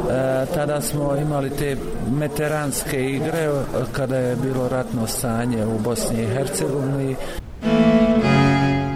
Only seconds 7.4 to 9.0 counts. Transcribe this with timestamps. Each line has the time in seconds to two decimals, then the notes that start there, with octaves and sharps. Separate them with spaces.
7.63 E3 A3 A#3
8.19 F#2 C#3 G#4